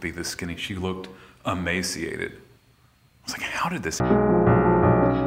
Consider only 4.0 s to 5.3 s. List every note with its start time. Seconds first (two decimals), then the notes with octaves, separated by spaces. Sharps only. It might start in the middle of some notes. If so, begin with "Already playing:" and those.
Already playing: B1
4.10 G#3
4.29 F3
4.47 B1
4.65 F3
4.83 B1
5.01 C#4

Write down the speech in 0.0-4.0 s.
be this skinny. She looked emaciated. I was like, how did this